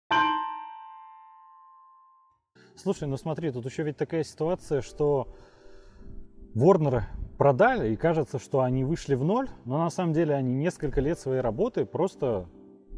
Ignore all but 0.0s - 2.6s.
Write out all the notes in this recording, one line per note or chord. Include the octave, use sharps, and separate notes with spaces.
A5 A#5 C6 G6 D7 F#7